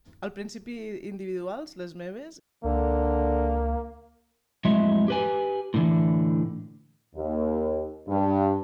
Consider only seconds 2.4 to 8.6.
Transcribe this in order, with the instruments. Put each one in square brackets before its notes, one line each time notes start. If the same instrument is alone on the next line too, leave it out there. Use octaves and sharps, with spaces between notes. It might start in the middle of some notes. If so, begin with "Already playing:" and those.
[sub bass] C#2 [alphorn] D3 [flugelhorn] A#3
[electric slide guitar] F2 A2 F#3 G#3 E5
G4 B4 G#5
A2 D3 E3
[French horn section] D#2
G2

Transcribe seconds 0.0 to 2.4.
al principi individuals, les meves